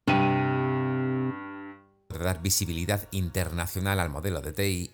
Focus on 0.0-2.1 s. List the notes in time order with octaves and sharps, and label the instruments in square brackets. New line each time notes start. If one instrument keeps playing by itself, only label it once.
[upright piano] G2 D#7 [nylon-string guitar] C3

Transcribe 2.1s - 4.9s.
de dar visibilidad internacional al modelo de TI